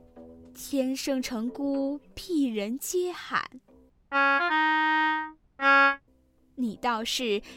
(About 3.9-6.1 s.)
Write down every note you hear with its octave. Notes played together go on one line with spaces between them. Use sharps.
C#4
F4
D#4
C#4